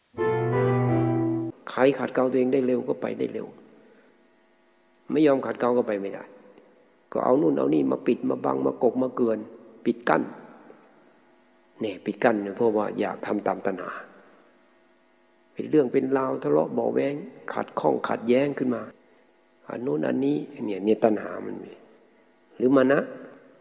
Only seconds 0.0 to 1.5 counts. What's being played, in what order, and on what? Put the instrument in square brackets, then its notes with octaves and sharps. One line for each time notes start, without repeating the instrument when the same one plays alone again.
[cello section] B2 F4 A4
G4 B4
E4 G4